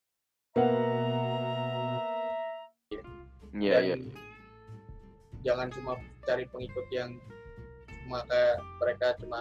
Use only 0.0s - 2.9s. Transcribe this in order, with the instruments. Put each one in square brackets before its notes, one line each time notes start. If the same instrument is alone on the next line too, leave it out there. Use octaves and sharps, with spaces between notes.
[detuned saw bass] B2 [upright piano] A#3 B3 F#5 [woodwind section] E5 A#5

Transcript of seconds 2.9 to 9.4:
ya. Iya. Dan Jangan cuma cari pengikut yang cuma kayak mereka cuma